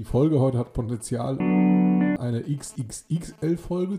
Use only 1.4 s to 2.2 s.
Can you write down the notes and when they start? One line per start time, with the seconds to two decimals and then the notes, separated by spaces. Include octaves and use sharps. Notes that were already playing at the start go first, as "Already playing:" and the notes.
Already playing: D3 F#3 B3 D4
2.01 D4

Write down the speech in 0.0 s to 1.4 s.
Folge heute hat Potenzial,